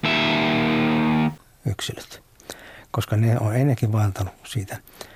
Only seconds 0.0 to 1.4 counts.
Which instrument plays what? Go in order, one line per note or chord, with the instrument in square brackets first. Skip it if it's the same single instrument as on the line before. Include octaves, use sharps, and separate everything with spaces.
[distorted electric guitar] D#2 E5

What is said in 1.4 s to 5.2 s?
yksilöt. Koska ne on ennenkin vaeltanut siitä